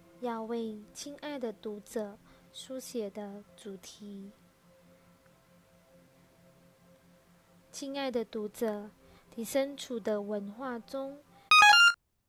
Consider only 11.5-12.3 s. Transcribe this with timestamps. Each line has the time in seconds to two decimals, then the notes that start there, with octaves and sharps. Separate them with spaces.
11.51 D#6
11.62 G#5
11.73 F6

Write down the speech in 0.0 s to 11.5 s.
要为亲爱的读者书写的主题。亲爱的读者，你身处的文化中